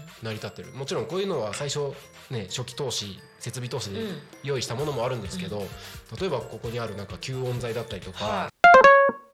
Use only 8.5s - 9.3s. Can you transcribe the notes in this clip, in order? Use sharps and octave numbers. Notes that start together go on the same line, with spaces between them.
F5
C5
C#5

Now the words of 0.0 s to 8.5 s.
成り立ってる、もちろんこういうのは最初ね初期投資設備投資でうん。用意したものもあるんですけど、例えばここにあるなんか吸音材だったりとか、はい。